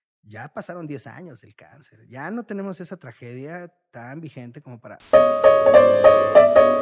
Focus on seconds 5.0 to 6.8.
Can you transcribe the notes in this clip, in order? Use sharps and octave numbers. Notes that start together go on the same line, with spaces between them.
C#5 D#5
C#5 D#5
C#5
C5 D5
C#5 D#5
D5 E5
C#5 D#5